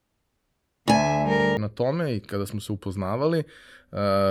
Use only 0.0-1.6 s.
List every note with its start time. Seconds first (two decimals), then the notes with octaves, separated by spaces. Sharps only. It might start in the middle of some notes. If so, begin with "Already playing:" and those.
0.88 D2 D3 E5 G#5
1.25 G3 A#4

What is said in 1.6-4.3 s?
na tome i kada smo se upoznavali, uh,